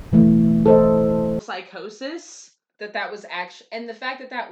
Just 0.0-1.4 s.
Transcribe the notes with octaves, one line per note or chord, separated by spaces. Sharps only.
B2 E3 A3
A4 C5 D#5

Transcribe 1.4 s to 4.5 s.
psychosis. That that was actually, and the fact that that